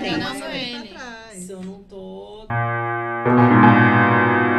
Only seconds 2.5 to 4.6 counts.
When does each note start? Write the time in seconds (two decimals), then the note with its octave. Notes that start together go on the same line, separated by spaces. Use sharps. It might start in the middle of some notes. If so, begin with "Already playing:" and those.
Already playing: A#2
3.26 B2
3.38 A#2
3.51 G#2
3.63 A#2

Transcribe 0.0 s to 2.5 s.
enganando ele. Se eu não tô